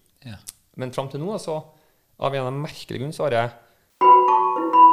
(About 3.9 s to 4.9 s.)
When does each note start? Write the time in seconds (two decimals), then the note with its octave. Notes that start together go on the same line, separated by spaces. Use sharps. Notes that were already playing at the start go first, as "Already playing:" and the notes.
4.01 F#4 B4 G5 B5
4.28 A5 C#6
4.56 E4 B4
4.73 B5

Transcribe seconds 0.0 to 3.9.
Ja. Men fram til nå, altså, av en eller annen merkelig grunn, så har jeg